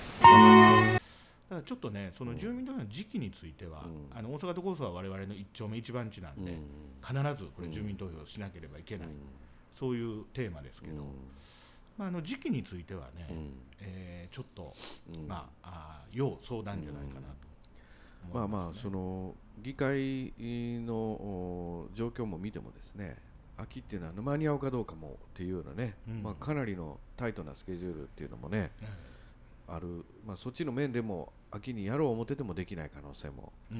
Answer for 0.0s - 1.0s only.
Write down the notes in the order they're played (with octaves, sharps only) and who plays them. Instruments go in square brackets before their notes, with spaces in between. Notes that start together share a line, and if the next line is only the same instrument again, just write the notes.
[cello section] A2 F#4 [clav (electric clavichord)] A#5 [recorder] C6